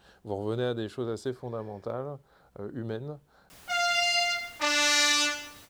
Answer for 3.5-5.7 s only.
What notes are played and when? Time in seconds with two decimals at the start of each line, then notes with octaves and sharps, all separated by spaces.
3.69 F5
4.60 D4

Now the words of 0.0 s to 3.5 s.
vous revenez à des choses assez fondamentales, humaines, euh,